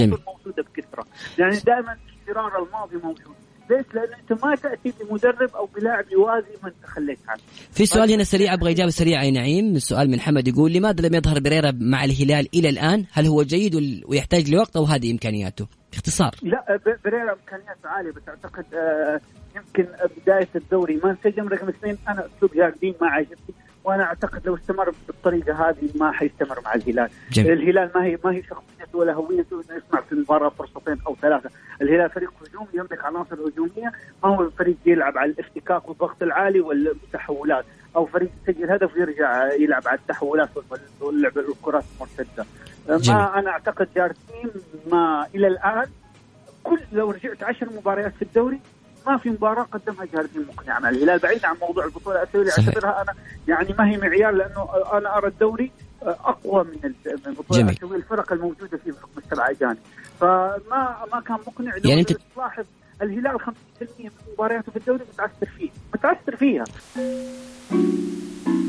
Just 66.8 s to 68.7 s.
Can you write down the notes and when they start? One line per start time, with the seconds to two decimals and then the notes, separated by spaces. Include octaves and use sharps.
66.95 B3 C5
67.70 F#3 A3 C#4 D4 F4 F#4
68.46 F#3 B3 C#4 D#4 E4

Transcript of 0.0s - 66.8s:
موجودة بكثرة. يعني دائما اشترار الماضي موجود. ليش؟ لأن أنت ما تأتي بمدرب أو بلاعب يوازي من تخليت عنه. في سؤال هنا سريع أبغى إجابة سريعة يا نعيم، السؤال من حمد يقول لماذا لم يظهر بريرا مع الهلال إلى الآن؟ هل هو جيد ويحتاج لوقت أو هذه إمكانياته؟ باختصار. لا بريرا إمكانياته عالية بس أعتقد آه يمكن بداية الدوري ما انسجم رقم اثنين أنا أسلوب جاردين ما عجبني وأنا أعتقد لو استمر بالطريقة هذه ما حيستمر مع الهلال. جميل. الهلال ما هي ما هي شخصيته ولا هويته إنه يصنع في المباراة فرصتين أو ثلاثة. الهلال فريق هجومي يملك عناصر هجومية ما هو فريق يلعب على الافتكاك والضغط العالي والتحولات أو فريق يسجل هدف ويرجع يلعب على التحولات واللعب الكرات المرتدة. ما أنا أعتقد جارتين ما إلى الآن كل لو رجعت عشر مباريات في الدوري ما في مباراة قدمها جاردين مقنعه مع الهلال بعيد عن موضوع البطولة الاسيويه أعتبرها أنا يعني ما هي معيار لأنه أنا أرى الدوري أقوى من البطوله الاسيويه الفرق الموجودة في حكم السبعه اجانب فما ما كان مقنع. يعني أنت تلاحظ الهلال 50% من مبارياته في الدوري متعثر فيه. متعثر فيها.